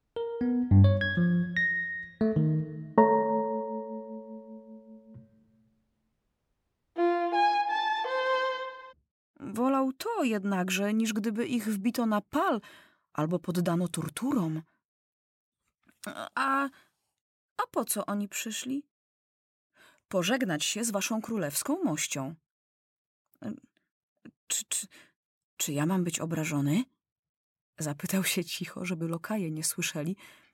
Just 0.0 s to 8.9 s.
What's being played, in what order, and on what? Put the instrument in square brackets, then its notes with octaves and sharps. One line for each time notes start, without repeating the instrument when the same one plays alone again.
[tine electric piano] A#4
B3
G2
C#5
G#6
F3
A#6
A3
D#3
[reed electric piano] A3 C#5 A#5
[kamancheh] F4
G#5
A5
C5